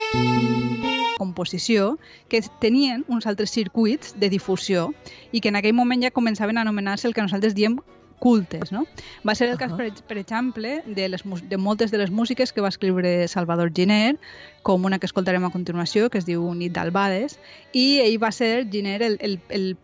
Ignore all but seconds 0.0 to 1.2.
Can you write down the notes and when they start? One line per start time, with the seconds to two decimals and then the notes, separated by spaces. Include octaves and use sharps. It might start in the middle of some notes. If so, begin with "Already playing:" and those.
Already playing: A4
0.14 B2
0.36 A#3
0.59 A#3
0.82 C4 A#4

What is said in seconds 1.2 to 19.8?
composició que tenien uns altres circuits de difusió i que en aquell moment ja començaven a anomenar-se el que nosaltres diem cultes. No? Va ser el cas, uh -huh. per, per exemple, de, les, de moltes de les músiques que va escriure Salvador Giner, com una que escoltarem a continuació, que es diu Nit d'Albades, i ell va ser, Giner, el, el, el